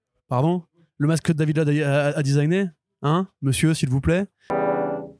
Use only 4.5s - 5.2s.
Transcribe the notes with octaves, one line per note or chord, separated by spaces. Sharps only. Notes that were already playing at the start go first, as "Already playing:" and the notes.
Already playing: E2 C#3 E3 G3 B3
D4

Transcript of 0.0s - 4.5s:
Pardon? Le masque que David a, a- a designé? Hein Monsieur, s'il vous plaît?